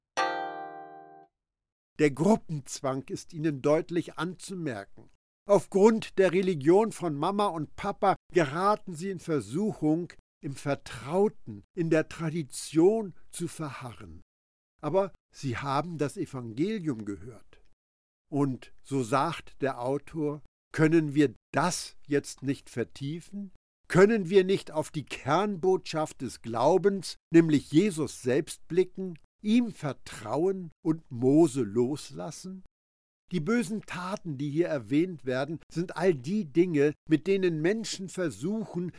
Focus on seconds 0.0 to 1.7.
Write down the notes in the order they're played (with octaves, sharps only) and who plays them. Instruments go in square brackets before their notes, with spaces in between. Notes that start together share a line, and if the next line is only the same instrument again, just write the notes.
[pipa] D#3 F3 G4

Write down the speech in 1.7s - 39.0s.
Der Gruppenzwang ist ihnen deutlich anzumerken. Aufgrund der Religion von Mama und Papa geraten sie in Versuchung, im Vertrauten, in der Tradition zu verharren. Aber sie haben das Evangelium gehört. Und so sagt der Autor, können wir das jetzt nicht vertiefen? Können wir nicht auf die Kernbotschaft des Glaubens, nämlich Jesus selbst blicken, ihm vertrauen und Mose loslassen? Die bösen Taten, die hier erwähnt werden, sind all die Dinge, mit denen Menschen versuchen,